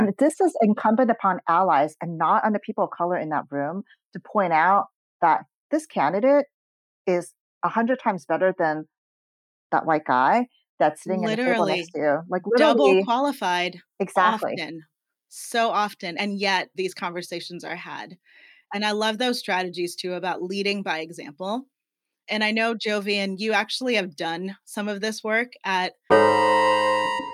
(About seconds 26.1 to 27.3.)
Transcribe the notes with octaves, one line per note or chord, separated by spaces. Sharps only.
G#2 A4 C5 C#5 A#5 B5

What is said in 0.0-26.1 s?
And this is incumbent upon allies and not on the people of color in that room to point out that this candidate is a hundred times better than that white guy that's sitting literally, in the table next to you. Like literally, double qualified. Exactly. Often so often and yet these conversations are had and i love those strategies too about leading by example and i know jovian you actually have done some of this work at